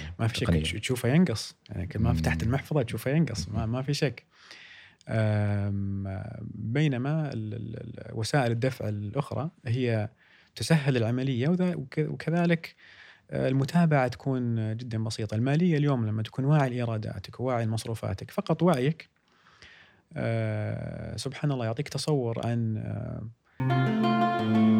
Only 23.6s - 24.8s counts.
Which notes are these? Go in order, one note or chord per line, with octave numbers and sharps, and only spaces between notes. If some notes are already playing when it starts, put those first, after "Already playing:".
Already playing: C3
F4
A3
F4
F4
A2
A3